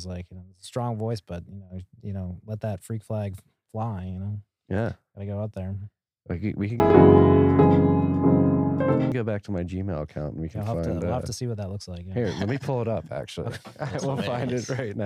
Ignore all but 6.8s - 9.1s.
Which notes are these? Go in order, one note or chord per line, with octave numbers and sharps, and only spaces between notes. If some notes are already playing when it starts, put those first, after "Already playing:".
Already playing: F#1 F#2 C#3 E3 G#3 E4 G#4
G#4
F#1 F#2 C#3 E3 G#3 F#4
F#2 C#3 E3 G#3 C4 G#4
F#2 C#3 E3 G#3 C4
C5
C3 D#3 A3 A4